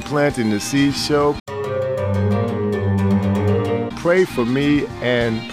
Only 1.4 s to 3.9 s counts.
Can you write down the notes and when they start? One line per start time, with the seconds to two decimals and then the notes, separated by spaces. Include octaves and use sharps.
1.48 C#3
1.64 C3
1.82 C3
1.98 G2 G3
2.14 G#2 G#3
2.31 A#2 A#3
2.48 G#2 G#3
2.72 G2 G3
2.98 G2 G3
3.11 G#2 G#3
3.23 G2 G3
3.35 G#2 G#3
3.48 A#2 A#3
3.65 A#2 A#3